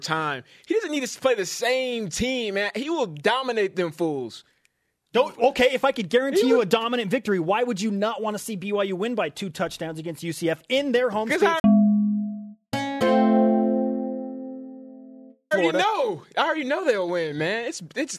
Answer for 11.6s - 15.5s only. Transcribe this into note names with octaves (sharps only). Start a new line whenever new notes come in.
G#3
C#4
A3 C4 F4